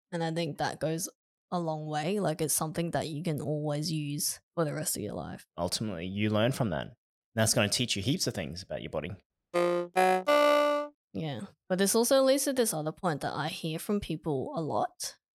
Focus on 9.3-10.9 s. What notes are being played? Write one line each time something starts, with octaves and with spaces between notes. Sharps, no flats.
F3
F#3
D4